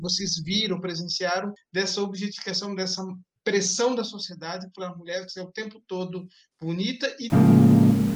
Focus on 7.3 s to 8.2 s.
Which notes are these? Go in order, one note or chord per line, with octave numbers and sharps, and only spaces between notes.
A2 C#3 F3 G3 G#3 A#3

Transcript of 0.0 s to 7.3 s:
vocês viram, presenciaram dessa objetificação, dessa pressão da sociedade para a mulher ser o tempo todo bonita e